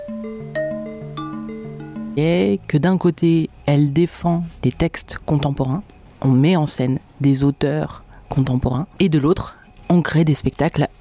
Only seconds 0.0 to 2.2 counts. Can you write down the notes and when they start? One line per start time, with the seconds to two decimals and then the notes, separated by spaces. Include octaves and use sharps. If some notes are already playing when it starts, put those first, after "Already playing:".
Already playing: D5
0.08 A3
0.24 A4
0.40 D3
0.55 D#4 D#5
0.71 A3
0.86 A4
1.01 D3
1.17 D#4 D6
1.33 A3
1.49 A4
1.65 D3
1.80 D#4
1.96 A3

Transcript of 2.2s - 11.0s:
est que d'un côté, elle défend des textes contemporains, on met en scène des auteurs contemporains, et de l'autre, on crée des spectacles